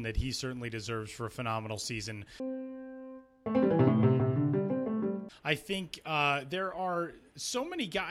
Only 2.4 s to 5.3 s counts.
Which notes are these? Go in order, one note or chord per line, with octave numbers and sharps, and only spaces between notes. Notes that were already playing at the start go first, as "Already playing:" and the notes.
Already playing: C4
A3
C4
G3
E3
C3
A2
C3
C3
D3
G3
C4
A3
G3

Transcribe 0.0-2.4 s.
that he certainly deserves for a phenomenal season.